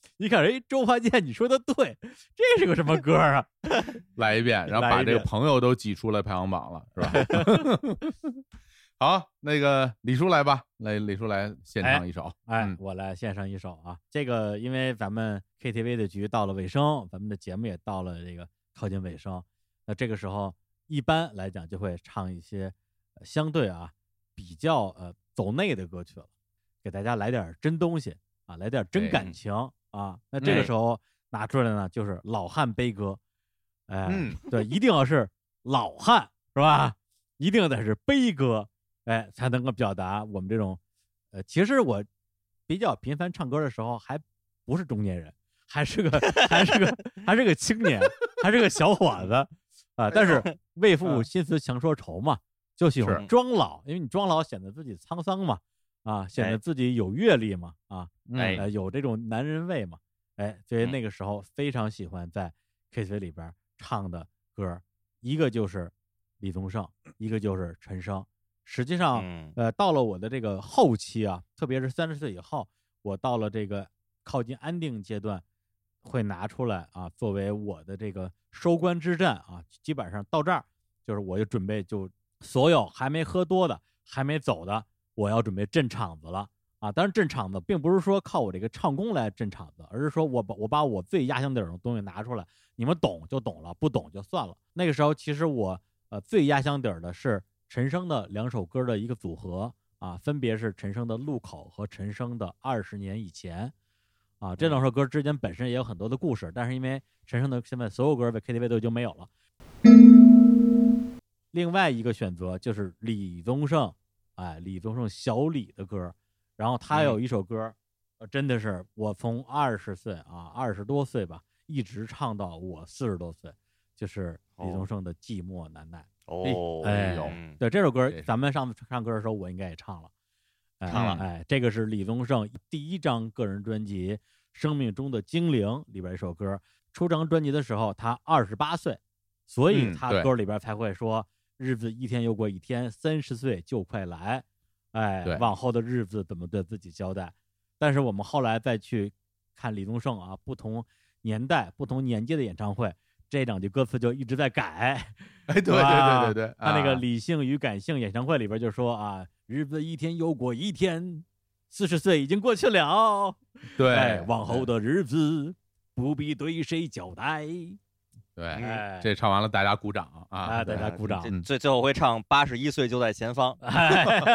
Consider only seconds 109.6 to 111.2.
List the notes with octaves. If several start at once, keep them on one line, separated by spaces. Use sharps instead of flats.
A3 B3 A#4 E5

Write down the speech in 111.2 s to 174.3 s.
另外一个选择就是李宗盛，哎，李宗盛小李的歌，然后他有一首歌，呃，真的是我从二十岁啊，二十多岁吧，一直唱到我四十多岁，就是李宗盛的《寂寞难耐》。哦，哎嗯对这首歌，咱们上次唱歌的时候，我应该也唱了，哎唱了哎，这个是李宗盛第一张个人专辑《生命中的精灵》里边一首歌。出张专辑的时候，他二十八岁，所以他歌里边才会说：“日子一天又过一天，三十岁就快来。”哎，往后的日子怎么对自己交代？但是我们后来再去看李宗盛啊，不同年代、不同年纪的演唱会，这两句歌词就一直在改。哎，对对对对对，他那个啊理性与感性演唱会里边就说啊，日子一天又过一天，四十岁已经过去了，对哎，往后的日子不必对谁交代。对，哎。这唱完了大家鼓掌啊！啊大家鼓掌。最最后会唱八十一岁就在前方，